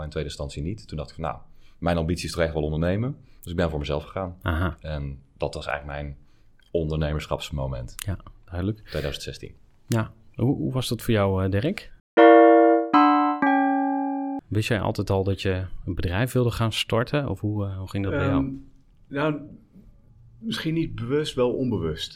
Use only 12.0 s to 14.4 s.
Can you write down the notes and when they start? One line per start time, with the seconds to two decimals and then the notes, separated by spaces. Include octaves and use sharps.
12.17 E4 A#4 D5 F5 A#5 C#6
12.94 D4 F#5 B5 C6 E6
13.42 C#4 G5